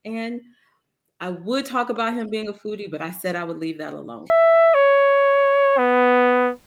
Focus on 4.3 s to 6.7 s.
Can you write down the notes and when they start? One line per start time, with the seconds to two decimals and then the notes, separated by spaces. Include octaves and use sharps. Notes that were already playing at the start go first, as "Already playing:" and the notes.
Already playing: E5
4.74 C#5
5.78 B3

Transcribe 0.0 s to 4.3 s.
And I would talk about him being a foodie, but I said I would leave that alone.